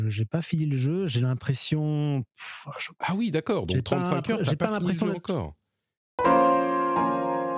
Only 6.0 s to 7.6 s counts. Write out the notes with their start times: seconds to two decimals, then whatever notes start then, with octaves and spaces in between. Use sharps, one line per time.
6.19 B4
6.24 F3 A#3 C#4 F4 A#4 C5
6.96 F3 A#3 C#4 F4 G#5 A#5